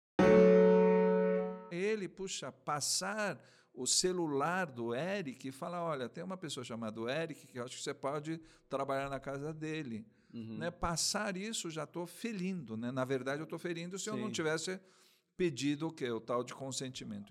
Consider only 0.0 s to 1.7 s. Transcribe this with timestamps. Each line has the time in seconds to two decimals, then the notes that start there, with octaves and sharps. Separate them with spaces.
0.19 F#3 A3